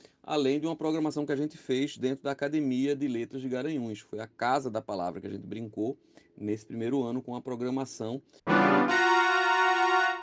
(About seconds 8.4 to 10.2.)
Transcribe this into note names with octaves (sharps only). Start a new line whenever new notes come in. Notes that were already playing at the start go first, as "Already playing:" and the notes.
C#3 E3 G3 B3 D4 F4
F4 F#4 A#5